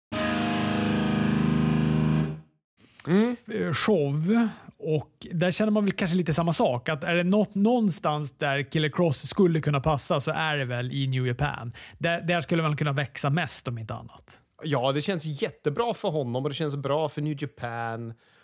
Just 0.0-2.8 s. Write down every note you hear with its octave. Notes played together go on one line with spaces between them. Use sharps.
D#2 G#3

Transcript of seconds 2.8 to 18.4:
mm. show. Och där känner man väl kanske lite samma sak. Att är det något någonstans där Killer Cross skulle kunna passa så är det väl i New Japan. Där, där skulle man kunna växa mest om inte annat. Ja, det känns jättebra för honom och det känns bra för New Japan.